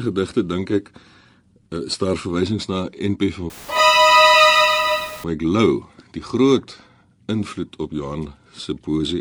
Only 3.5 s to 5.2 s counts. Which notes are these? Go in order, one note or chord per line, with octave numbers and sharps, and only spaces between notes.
D#5 B5 D#6 E6